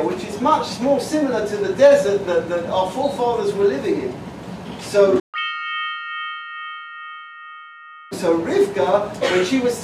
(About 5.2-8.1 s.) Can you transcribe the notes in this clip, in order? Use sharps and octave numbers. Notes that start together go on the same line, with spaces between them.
D#6 F6 A#6 C#7 E7 G7